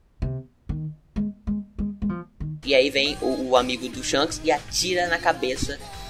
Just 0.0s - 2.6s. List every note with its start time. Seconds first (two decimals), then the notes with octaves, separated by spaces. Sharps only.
0.22 C3
0.69 D#3
1.16 G#3
1.47 G#3
1.79 G#3
2.02 G#3
2.09 F3
2.40 D#3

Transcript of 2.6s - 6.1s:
E aí vem o, o amigo do Shanks e atira na cabeça